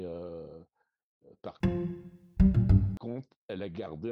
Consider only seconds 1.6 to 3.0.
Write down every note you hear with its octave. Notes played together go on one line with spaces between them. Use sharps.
F3
G3
A#2
G2